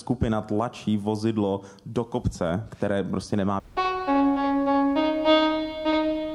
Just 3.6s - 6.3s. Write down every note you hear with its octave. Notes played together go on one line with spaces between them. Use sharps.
F#4
C#4
C#4
C#4
D#4
D#4
D#4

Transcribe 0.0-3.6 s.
skupina tlačí vozidlo do kopce, které prostě nemá